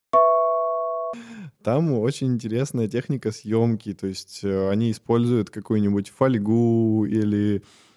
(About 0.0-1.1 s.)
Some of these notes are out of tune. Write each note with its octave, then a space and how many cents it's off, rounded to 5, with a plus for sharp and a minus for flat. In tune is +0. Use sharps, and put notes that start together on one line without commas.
B4 +0 E5 +0 C#6 +0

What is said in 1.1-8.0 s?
Там очень интересная техника съемки, то есть э, они используют какую-нибудь фольгу или